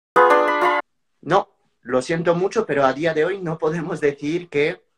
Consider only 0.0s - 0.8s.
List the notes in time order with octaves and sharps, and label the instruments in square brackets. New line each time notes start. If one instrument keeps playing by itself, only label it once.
[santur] B3 F4 G#4 B4
D4 G#5 C6
B5
F4 F5 B5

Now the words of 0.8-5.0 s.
no, lo siento mucho, pero a día de hoy no podemos decir que